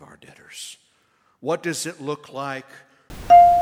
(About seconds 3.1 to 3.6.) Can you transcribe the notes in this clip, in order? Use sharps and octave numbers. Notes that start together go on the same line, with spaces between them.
F5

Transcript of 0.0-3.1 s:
our debtors. What does it look like